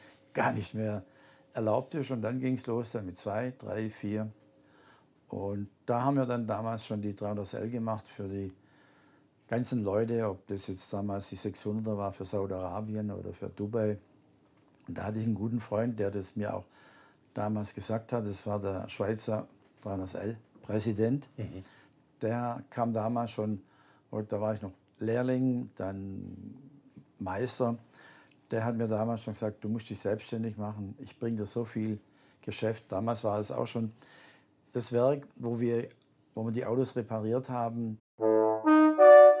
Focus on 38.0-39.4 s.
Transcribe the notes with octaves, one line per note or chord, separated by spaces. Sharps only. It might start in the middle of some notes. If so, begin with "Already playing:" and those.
A2
D#4
F#4 D5